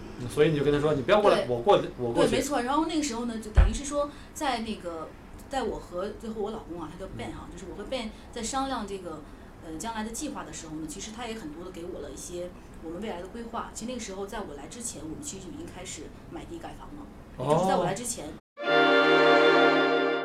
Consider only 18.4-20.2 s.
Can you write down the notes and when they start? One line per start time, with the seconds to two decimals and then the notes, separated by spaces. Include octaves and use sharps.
18.61 D#3 C#4 F4 G4 D5 F5